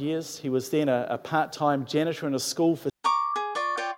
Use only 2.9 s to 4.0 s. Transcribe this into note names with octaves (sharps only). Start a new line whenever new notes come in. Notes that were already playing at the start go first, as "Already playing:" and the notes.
A#5 C#6 D6
G#4
F4 D5 C#6
F4 C#5 D5 G5